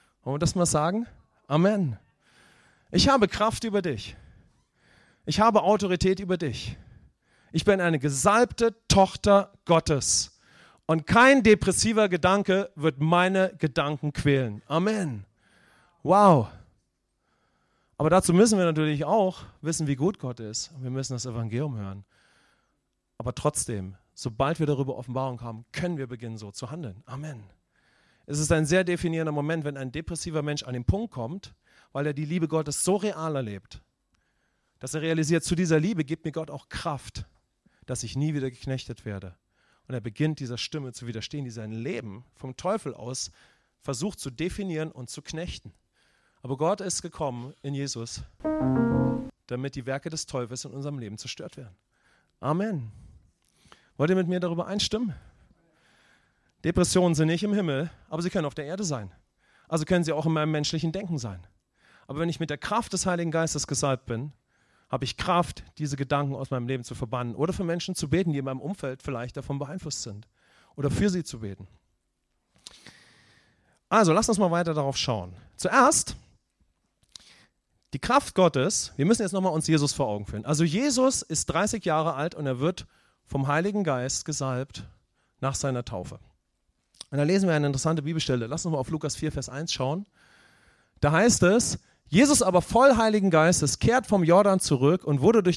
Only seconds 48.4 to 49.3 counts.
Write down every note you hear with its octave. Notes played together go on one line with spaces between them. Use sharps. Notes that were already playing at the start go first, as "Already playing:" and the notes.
D#4
C3
A#3
F1